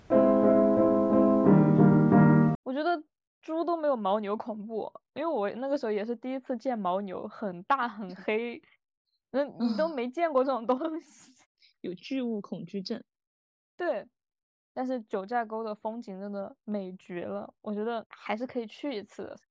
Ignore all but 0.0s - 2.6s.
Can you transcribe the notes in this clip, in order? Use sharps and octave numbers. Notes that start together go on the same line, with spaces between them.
G#3 C4 E4
G#3 C4 E4
G#3 C4 E4
G#3 C4 E4
D#3 G3 A#3
D#3 G3 A#3
D#3 G3 A#3